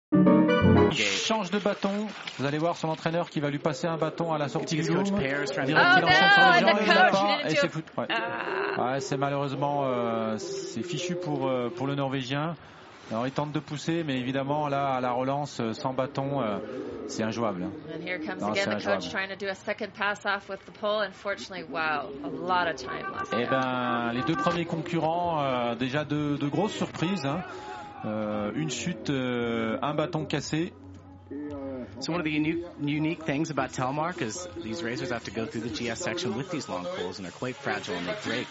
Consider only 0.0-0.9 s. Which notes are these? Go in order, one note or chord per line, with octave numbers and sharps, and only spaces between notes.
D3 F#3 D4 D#4
A3 B3 D#4 A#4 C#5 D5
B4 D5 D6 F#6
F#2 C3 F3 A3
D#4 F4 G#4 B5 C#6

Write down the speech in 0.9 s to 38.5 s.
il change de bâton. Vous allez voir son entraîneur qui va lui passer un bâton à la sortie du loom. pairs trying to Direct, Oh enchaîne sur no, les didn't et do c'est foot. Ouais. Ah. Ouais, c'est malheureusement euh, c'est fichu pour euh, pour le Norvégien. Alors il tente de pousser, mais évidemment là à la relance euh, sans bâton, euh, c'est injouable. hein. And here comes Non, again the injouable. coach trying to do a second pass off with the pole. Unfortunately, wow, a lot of time left. Eh ben, les deux premiers concurrents, euh, déjà de, de grosses surprises. hein. Euh, une chute, euh, un bâton cassé. So one of the unique, unique things about Telmark is these racers have to go through the GS section with these long poles, and they're quite fragile and they break